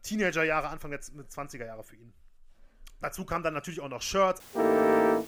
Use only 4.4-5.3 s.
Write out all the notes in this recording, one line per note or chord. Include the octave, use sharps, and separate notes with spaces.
A1 A#3 D#4 E4 G4 A4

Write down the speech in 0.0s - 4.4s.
Teenagerjahre, Anfang der 20er Jahre für ihn. Dazu kamen dann natürlich auch noch Shirts,